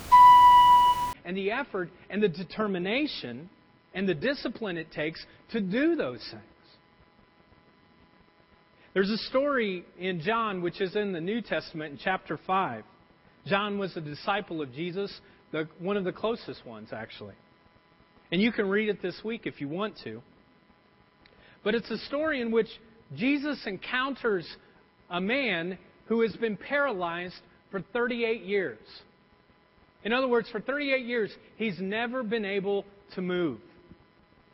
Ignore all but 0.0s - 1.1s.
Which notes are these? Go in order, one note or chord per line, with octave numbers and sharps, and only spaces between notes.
B5